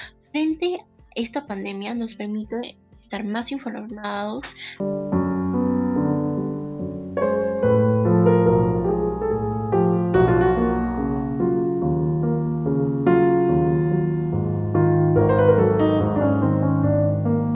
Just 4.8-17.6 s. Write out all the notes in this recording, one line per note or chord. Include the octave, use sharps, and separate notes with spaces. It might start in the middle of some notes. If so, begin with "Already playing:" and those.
Already playing: D3 G3
F#2
B3
D3
G3
F#2
C#5
G#3 C5
A2 B4
F3 A4
A#4
B1 A#4
G4
G#3 G#4
A4
A2 G#4
F3 G4
B1 F#4
F4
F#4
A#3
C#3
F#3 F4
D#2
A#3
C#3
F#3 F4
D#2
F#3
G#2
D#3 F4
G#1 A#4
C5
B4
A#4
F#3 A4
D#4
G#2 D#4
D4
C#4
D#3 C4
C#4
G#1 D4
A#3